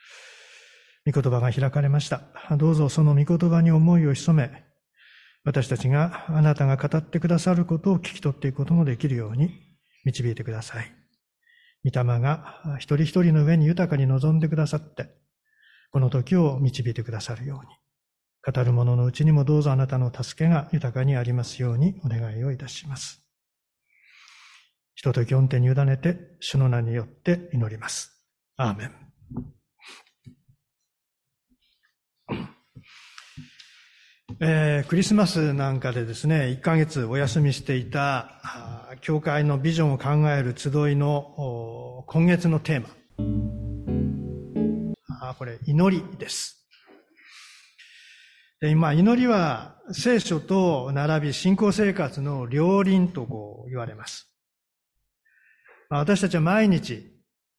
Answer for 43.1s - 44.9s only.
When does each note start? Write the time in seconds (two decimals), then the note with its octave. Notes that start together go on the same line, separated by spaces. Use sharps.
43.19 B1 A2 G#3 D4
43.87 E2 C#3 G#3 B3 F#4
44.56 E3 A3 D4 G#4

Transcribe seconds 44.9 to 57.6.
マ、これ、祈りです。で今、祈りは聖書と並び信仰生活の両輪とこう言われます。ま私たちは毎日、